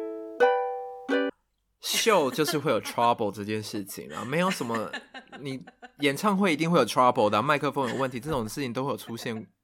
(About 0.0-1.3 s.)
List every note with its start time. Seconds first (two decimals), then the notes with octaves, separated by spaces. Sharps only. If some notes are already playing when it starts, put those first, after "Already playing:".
Already playing: E4 A4 E5
0.40 B4 D5 G5 B5
1.09 C#4 G4 B4 D5